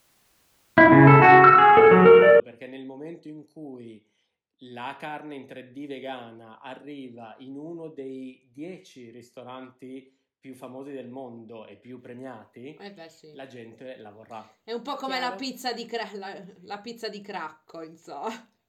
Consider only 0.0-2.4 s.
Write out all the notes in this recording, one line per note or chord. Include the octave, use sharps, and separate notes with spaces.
E4
C#3
A4
F#4
E6
G#4
A4
F#3
A#4
D5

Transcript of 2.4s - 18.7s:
perché nel momento in cui la carne in 3D vegana arriva in uno dei 10 ristoranti più famosi del mondo e più premiati, eh beh, sì. la gente la vorrà. È un po' come la pizza, di cra- la, la pizza di cracco, insomma.